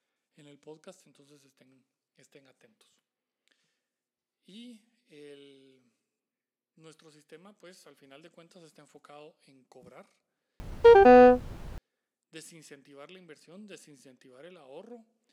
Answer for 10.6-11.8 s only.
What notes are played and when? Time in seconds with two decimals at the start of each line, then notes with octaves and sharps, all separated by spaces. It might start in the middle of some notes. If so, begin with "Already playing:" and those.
10.85 A#4
10.95 G4
11.05 B3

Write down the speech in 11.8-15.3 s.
desincentivar la inversión, desincentivar el ahorro